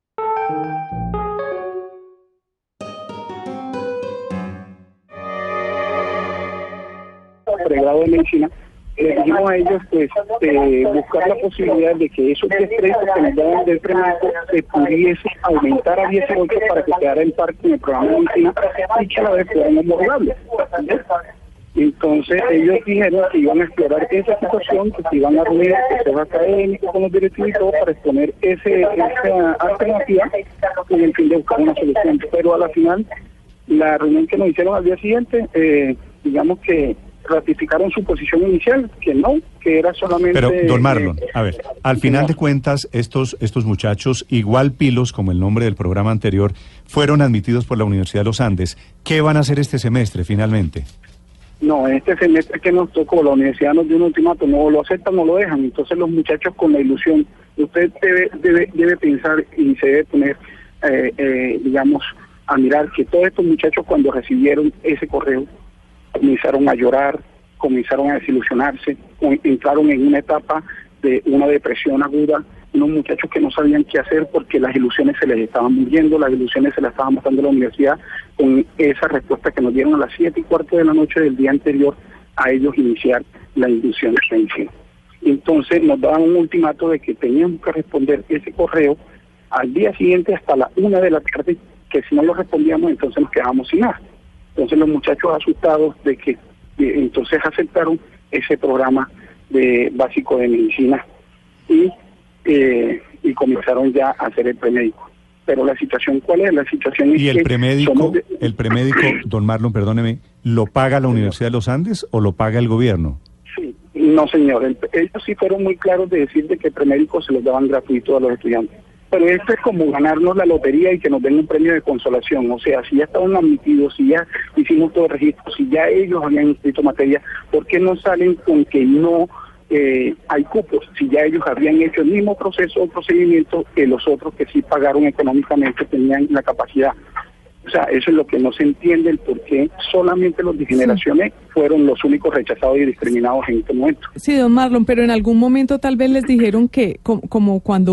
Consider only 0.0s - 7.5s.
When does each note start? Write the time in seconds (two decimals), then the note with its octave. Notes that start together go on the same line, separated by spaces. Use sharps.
0.18 A4
0.37 G5
0.49 D#3
0.64 G5
0.92 A#1
1.14 G#4
1.39 C#5
1.52 F#4
2.81 D#5
3.09 A#4
3.29 F#4
3.46 C4
3.73 B4
4.03 C5
4.30 F#2
5.12 F#2 F#3 G#4 D5 D#5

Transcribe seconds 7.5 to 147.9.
pregrado de medicina, les dijimos a ellos pues eh, buscar la posibilidad de que esos 10 créditos que nos daban del premédico se pudiese aumentar a 18 para que quedara en par con el programa de medicina y que a la vez fueran homologables. Entonces ellos dijeron que iban a explorar esa situación, que se iban a reunir el académicos con los directivos y todo para exponer ese, esa alternativa con el fin de buscar una solución. Pero a la final, la reunión que nos hicieron al día siguiente, eh, digamos que ratificaron su posición inicial, que no, que era solamente... Pero, don Marlon, eh, a ver, al final de cuentas, estos, estos muchachos, igual pilos como el nombre del programa anterior, fueron admitidos por la Universidad de los Andes. ¿Qué van a hacer este semestre finalmente? No, este semestre que nos tocó, la universidad nos dio un ultimato, no lo aceptan, no lo dejan. Entonces los muchachos con la ilusión, usted debe, debe, debe pensar y se debe poner, eh, eh, digamos, a mirar que todos estos muchachos cuando recibieron ese correo comenzaron a llorar, comenzaron a desilusionarse, entraron en una etapa de una depresión aguda, unos muchachos que no sabían qué hacer porque las ilusiones se les estaban muriendo, las ilusiones se las estaban matando la universidad con esa respuesta que nos dieron a las siete y cuarto de la noche del día anterior a ellos iniciar la inducción de medicina. Entonces nos daban un ultimato de que teníamos que responder ese correo al día siguiente hasta la una de la tarde, que si no lo respondíamos entonces nos quedábamos sin nada. Entonces los muchachos asustados de que entonces aceptaron ese programa de básico de medicina y, eh, y comenzaron ya a hacer el premédico. Pero la situación, ¿cuál es? La situación es ¿Y el que premédico, de- el premédico, don Marlon, perdóneme, lo paga la Universidad de los Andes o lo paga el gobierno? Sí, no señor, El- ellos sí fueron muy claros de decir de que premédicos se los daban gratuito a los estudiantes. Pero esto es como ganarnos la lotería y que nos den un premio de consolación. O sea, si ya estaban admitidos, si ya hicimos todo el registro, si ya ellos habían inscrito materia, ¿por qué no salen con que no eh, hay cupos? Si ya ellos habían hecho el mismo proceso o procedimiento que los otros que sí pagaron económicamente tenían la capacidad. O sea, eso es lo que no se entiende, el por qué solamente los de generaciones fueron los únicos rechazados y discriminados en este momento. Sí, don Marlon, pero en algún momento tal vez les dijeron que com- como cuando